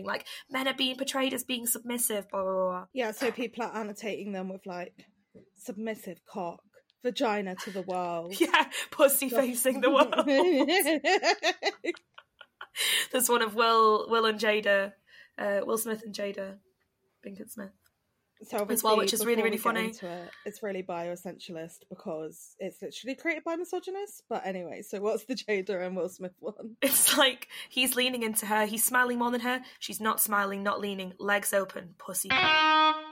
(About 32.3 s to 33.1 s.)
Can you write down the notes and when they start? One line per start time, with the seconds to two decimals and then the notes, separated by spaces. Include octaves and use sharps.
32.31 C4
32.38 F#4
32.44 D#4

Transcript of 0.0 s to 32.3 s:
like men are being portrayed as being submissive, blah blah blah. Yeah, so people are annotating them with like submissive cock, vagina to the world. Yeah, pussy facing the world. There's one of Will, Will and Jada, uh, Will Smith and Jada Pinkett Smith. So As well, which is really, really funny. it, it's really bioessentialist because it's literally created by misogynists. But anyway, so what's the Jada and Will Smith one? It's like he's leaning into her, he's smiling more than her. She's not smiling, not leaning, legs open, pussy